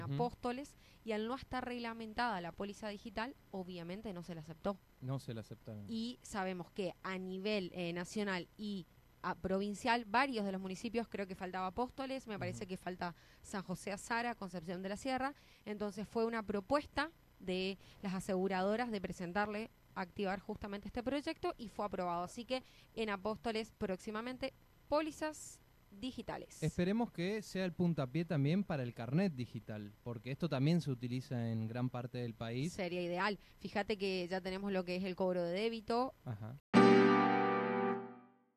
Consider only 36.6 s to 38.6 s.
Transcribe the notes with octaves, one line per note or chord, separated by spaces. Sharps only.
B2 G3 A#3 B3 D4 G4